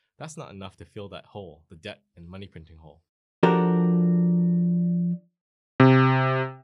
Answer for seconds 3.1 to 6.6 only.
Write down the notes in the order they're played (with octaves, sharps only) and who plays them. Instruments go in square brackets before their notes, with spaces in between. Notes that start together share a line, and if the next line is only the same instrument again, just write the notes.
[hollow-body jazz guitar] F3 D4 F#4 G4 A4 A#4
[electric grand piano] C3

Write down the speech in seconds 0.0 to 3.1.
that's not enough to fill that hole, the debt and money printing hole.